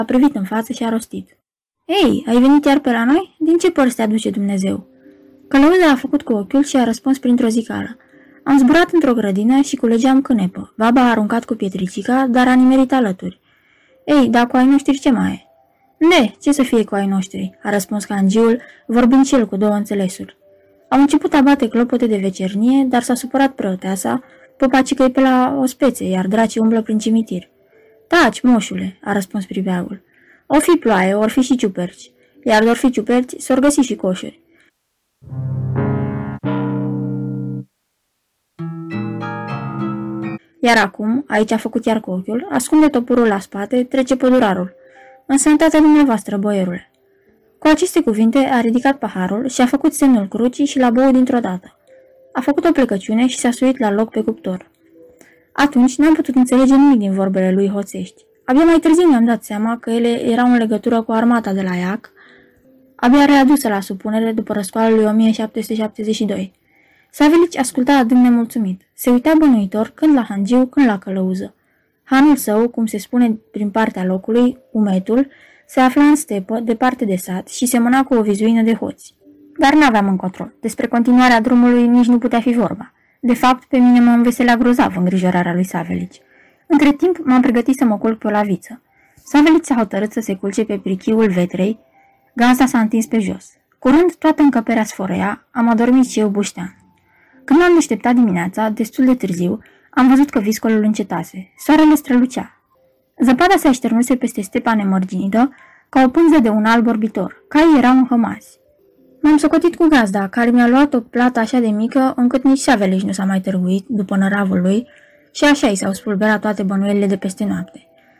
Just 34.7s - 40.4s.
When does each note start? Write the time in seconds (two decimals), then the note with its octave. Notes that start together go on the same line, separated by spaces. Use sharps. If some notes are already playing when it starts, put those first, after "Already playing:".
35.29 G1 C3
35.75 D#2 C#3 G#3
36.43 C3 G3 D4 A#4 D#5 B5
38.59 E3
38.90 A#2 G#3 D4 B6 E7
39.20 D5 G#5 A#5 D#6 F6 G#6
39.47 C2 C#3 E4 D#5 C7 E7
39.79 G#3 C4 E4 E5
40.22 D#1 A3 A#6 D7 D#7